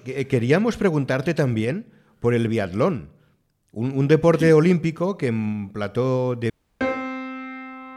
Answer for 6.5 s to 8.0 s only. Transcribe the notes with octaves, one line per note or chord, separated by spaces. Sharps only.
C4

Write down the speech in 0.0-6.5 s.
que- queríamos preguntarte también por el biatlón. Un, un deporte olímpico que en plató de